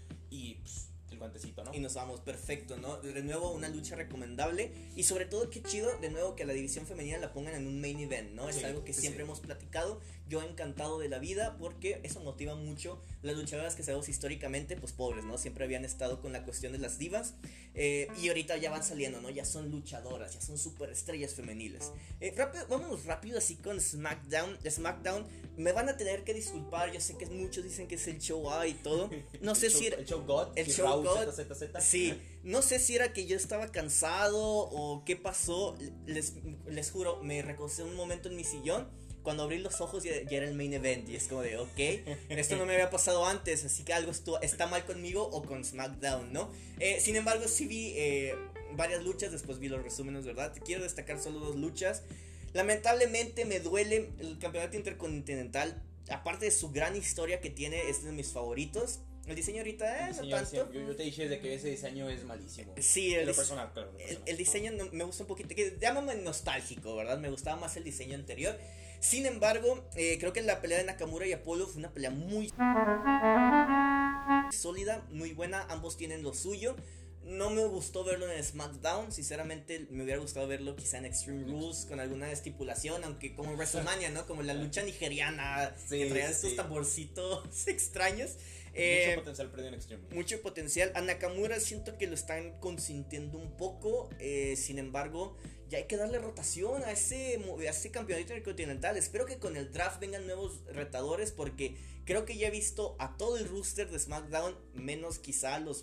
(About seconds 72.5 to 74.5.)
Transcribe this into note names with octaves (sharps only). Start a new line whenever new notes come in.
B3
A3
G#3
C#4
A3
B3
D4
C#4
C#4